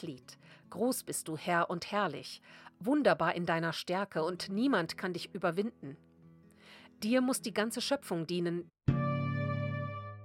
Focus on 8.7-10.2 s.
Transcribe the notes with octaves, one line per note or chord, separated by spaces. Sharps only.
G#2 C#3 F3 A#3 D5